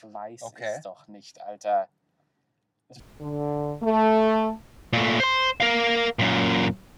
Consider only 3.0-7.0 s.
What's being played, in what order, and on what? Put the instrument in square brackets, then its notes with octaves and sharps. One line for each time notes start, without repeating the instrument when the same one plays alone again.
[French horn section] D3
A3
[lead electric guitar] A#2 A3
C5 C6
A#4 F5
F#2 A#2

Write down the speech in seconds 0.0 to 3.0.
weiß Okay. es doch nicht, Alter. Es